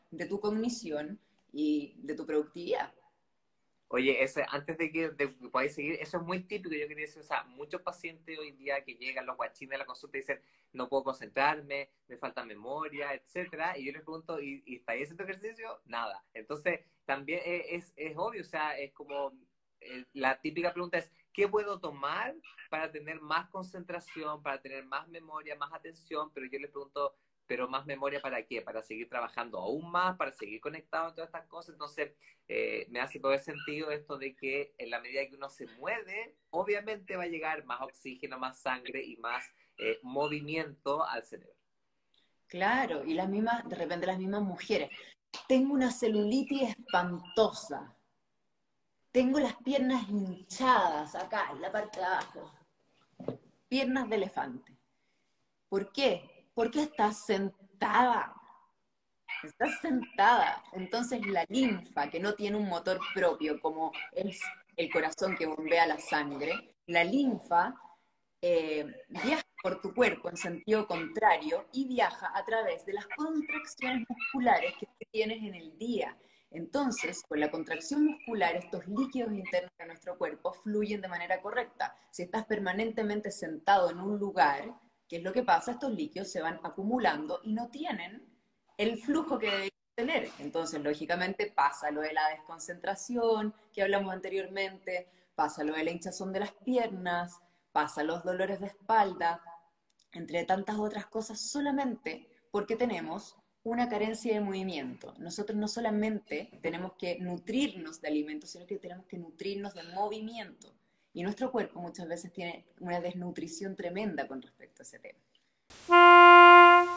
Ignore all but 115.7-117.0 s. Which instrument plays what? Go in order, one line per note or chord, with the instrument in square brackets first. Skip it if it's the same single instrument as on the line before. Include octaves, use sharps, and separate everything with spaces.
[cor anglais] F4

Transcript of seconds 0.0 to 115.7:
de tu cognición y de tu productividad. Oye, ese, antes de que podáis seguir, eso es muy típico, yo quería decir, o sea, muchos pacientes hoy día que llegan los guachines a la consulta y dicen, no puedo concentrarme, me falta memoria, etcétera, y yo les pregunto, ¿y, y estáis haciendo ejercicio? Nada. Entonces, también es, es, obvio, o sea, es como, eh, la típica pregunta es, ¿qué puedo tomar para tener más concentración, para tener más memoria, más atención? Pero yo les pregunto, pero más memoria para qué? Para seguir trabajando aún más, para seguir conectado a todas estas cosas. Entonces, eh, me hace todo el sentido esto de que en la medida que uno se mueve, obviamente va a llegar más oxígeno, más sangre y más eh, movimiento al cerebro. Claro, y las mismas, de repente las mismas mujeres. Tengo una celulitis espantosa. Tengo las piernas hinchadas acá, en la parte de abajo. Piernas de elefante. ¿Por qué? porque estás sentada. Estás sentada. Entonces la linfa, que no tiene un motor propio, como es el corazón que bombea la sangre, la linfa eh, viaja por tu cuerpo en sentido contrario y viaja a través de las contracciones musculares que tienes en el día. Entonces, con la contracción muscular, estos líquidos internos de nuestro cuerpo fluyen de manera correcta. Si estás permanentemente sentado en un lugar, ¿Qué es lo que pasa? Estos líquidos se van acumulando y no tienen el flujo que deben tener. Entonces, lógicamente, pasa lo de la desconcentración que hablamos anteriormente, pasa lo de la hinchazón de las piernas, pasa los dolores de espalda, entre tantas otras cosas, solamente porque tenemos una carencia de movimiento. Nosotros no solamente tenemos que nutrirnos de alimentos, sino que tenemos que nutrirnos de movimiento. Y nuestro cuerpo muchas veces tiene una desnutrición tremenda con respecto a ese tema.